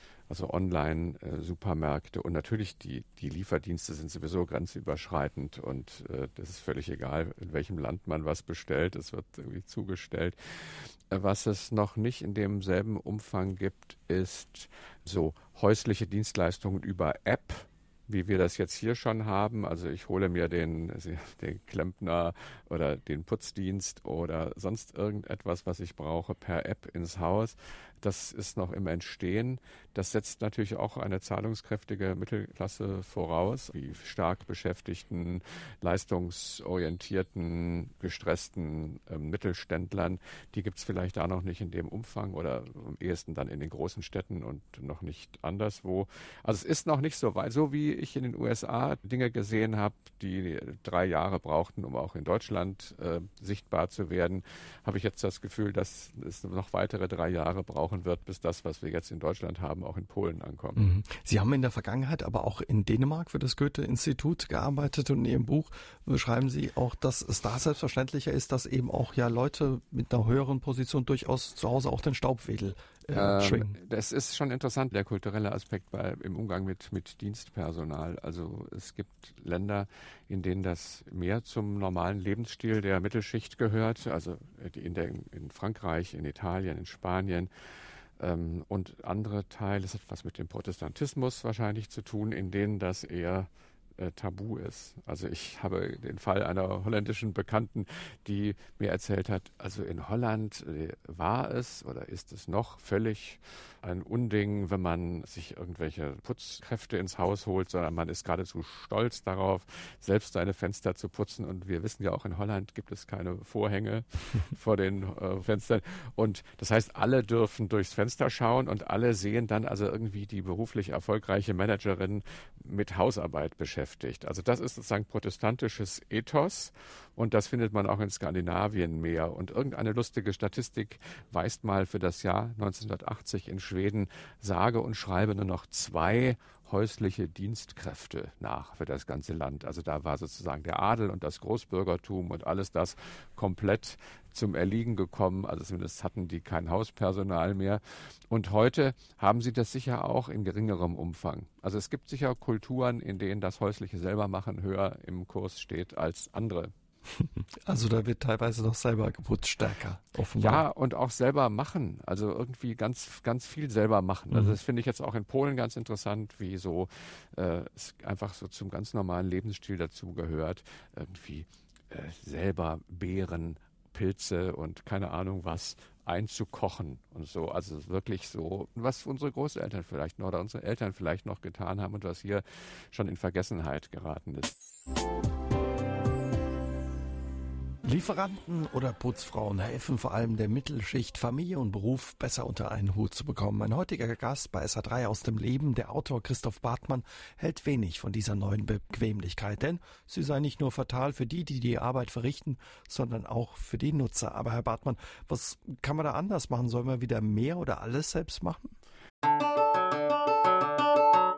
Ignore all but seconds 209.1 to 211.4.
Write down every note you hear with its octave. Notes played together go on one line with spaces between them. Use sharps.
D3
D4
A4
F#3
D3
D4
A4
F#3
D3
D4
A4
F#3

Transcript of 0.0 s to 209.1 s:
also Online-Supermärkte und natürlich die, die Lieferdienste sind sowieso grenzüberschreitend und äh, das ist völlig egal, in welchem Land man was bestellt, es wird irgendwie zugestellt. Äh, was es noch nicht in demselben Umfang gibt, ist so häusliche Dienstleistungen über App wie wir das jetzt hier schon haben. Also ich hole mir den, den Klempner oder den Putzdienst oder sonst irgendetwas, was ich brauche, per App ins Haus. Das ist noch im Entstehen. Das setzt natürlich auch eine zahlungskräftige Mittelklasse voraus, wie stark beschäftigten, leistungsorientierten, gestressten äh, Mittelständlern. Die gibt's vielleicht da noch nicht in dem Umfang oder am ehesten dann in den großen Städten und noch nicht anderswo. Also es ist noch nicht so weit, so wie ich in den USA Dinge gesehen habe, die drei Jahre brauchten, um auch in Deutschland äh, sichtbar zu werden, habe ich jetzt das Gefühl, dass es noch weitere drei Jahre brauchen wird, bis das, was wir jetzt in Deutschland haben, auch in Polen ankommt. Mhm. Sie haben in der Vergangenheit aber auch in Dänemark für das Goethe-Institut gearbeitet und in Ihrem Buch beschreiben Sie auch, dass es da selbstverständlicher ist, dass eben auch ja Leute mit einer höheren Position durchaus zu Hause auch den Staubwedel äh, ähm, das ist schon interessant, der kulturelle Aspekt bei, im Umgang mit, mit Dienstpersonal. Also es gibt Länder, in denen das mehr zum normalen Lebensstil der Mittelschicht gehört. Also in, der, in Frankreich, in Italien, in Spanien. Ähm, und andere Teile, es hat was mit dem Protestantismus wahrscheinlich zu tun, in denen das eher äh, tabu ist. Also ich habe den Fall einer holländischen Bekannten, die mir erzählt hat, also in Holland äh, war es oder ist es noch völlig ein Unding, wenn man sich irgendwelche Putzkräfte ins Haus holt, sondern man ist geradezu stolz darauf, selbst seine Fenster zu putzen. Und wir wissen ja auch, in Holland gibt es keine Vorhänge vor den äh, Fenstern. Und das heißt, alle dürfen durchs Fenster schauen und alle sehen dann also irgendwie die beruflich erfolgreiche Managerin mit Hausarbeit beschäftigt. Also das ist sozusagen protestantisches Ethos und das findet man auch in Skandinavien mehr. Und irgendeine lustige Statistik weist mal für das Jahr 1980 in Schweden sage und schreibe nur noch zwei häusliche Dienstkräfte nach für das ganze Land. Also da war sozusagen der Adel und das Großbürgertum und alles das komplett zum Erliegen gekommen. Also zumindest hatten die kein Hauspersonal mehr. Und heute haben sie das sicher auch in geringerem Umfang. Also es gibt sicher Kulturen, in denen das häusliche Selbermachen höher im Kurs steht als andere Also da wird teilweise noch selber geputzt stärker. Offenbar. Ja, und auch selber machen. Also irgendwie ganz, ganz viel selber machen. Also mhm. das finde ich jetzt auch in Polen ganz interessant, wie so äh, es einfach so zum ganz normalen Lebensstil dazugehört. Irgendwie äh, selber Beeren, Pilze und keine Ahnung was einzukochen und so. Also wirklich so, was unsere Großeltern vielleicht noch oder unsere Eltern vielleicht noch getan haben und was hier schon in Vergessenheit geraten ist. Lieferanten oder Putzfrauen helfen vor allem der Mittelschicht, Familie und Beruf besser unter einen Hut zu bekommen. Mein heutiger Gast bei SA3 aus dem Leben, der Autor Christoph Bartmann, hält wenig von dieser neuen Bequemlichkeit, denn sie sei nicht nur fatal für die, die die Arbeit verrichten, sondern auch für die Nutzer. Aber Herr Bartmann, was kann man da anders machen? Soll man wieder mehr oder alles selbst machen?